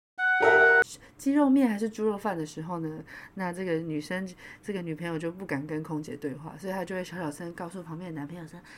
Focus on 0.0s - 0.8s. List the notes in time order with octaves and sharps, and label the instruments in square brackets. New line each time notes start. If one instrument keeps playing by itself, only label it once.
[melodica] F#5
[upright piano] G4 A#4 E5